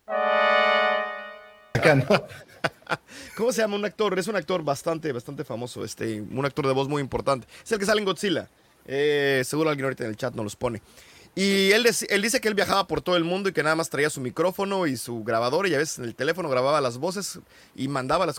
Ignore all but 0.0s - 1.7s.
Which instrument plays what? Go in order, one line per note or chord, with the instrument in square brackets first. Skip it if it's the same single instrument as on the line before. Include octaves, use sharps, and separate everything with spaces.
[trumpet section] G#3 A3 D5 D#5 F#5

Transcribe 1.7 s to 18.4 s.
acá, ¿no? ¿Cómo se llama un actor? Es un actor bastante, bastante famoso, este, un actor de voz muy importante. Es el que sale en Godzilla. Eh, seguro alguien ahorita en el chat nos los pone. Y él, él dice que él viajaba por todo el mundo y que nada más traía su micrófono y su grabador y a veces en el teléfono grababa las voces y mandaba las